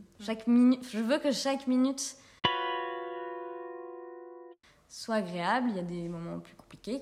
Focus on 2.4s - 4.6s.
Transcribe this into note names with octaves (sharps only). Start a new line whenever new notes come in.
F4 F#4 B4 C#5 B5